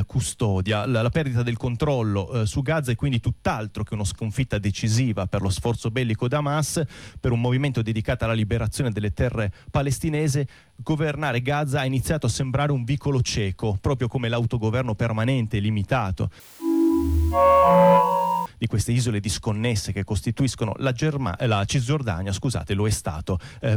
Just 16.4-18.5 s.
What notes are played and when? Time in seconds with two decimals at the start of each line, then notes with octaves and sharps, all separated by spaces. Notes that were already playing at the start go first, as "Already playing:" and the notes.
16.62 C#4 E4
16.94 D#2
17.33 C#5 F5 A#5 C#6
17.62 F3 B4 C#5 A5 B5
18.03 A#5